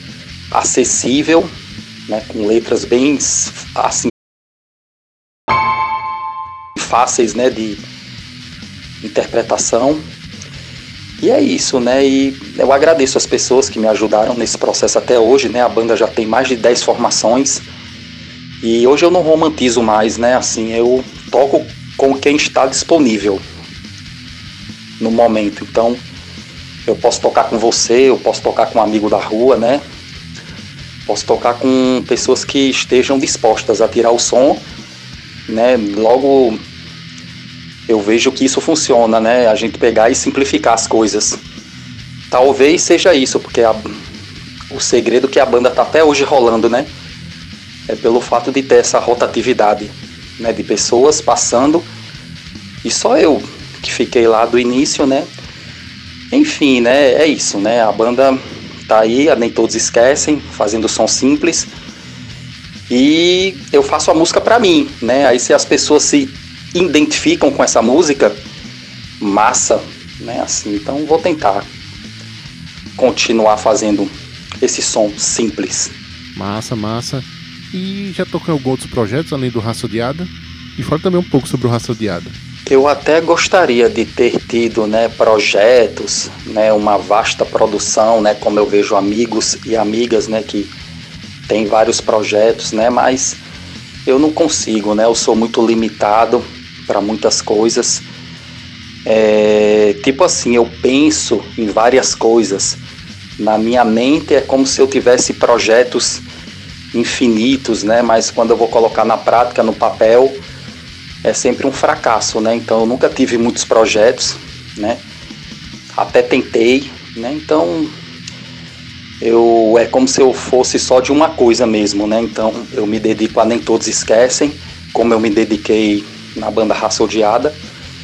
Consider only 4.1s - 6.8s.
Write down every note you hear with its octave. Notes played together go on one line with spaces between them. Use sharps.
A5 C6 C#7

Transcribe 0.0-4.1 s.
acessível, né? Com letras bem assim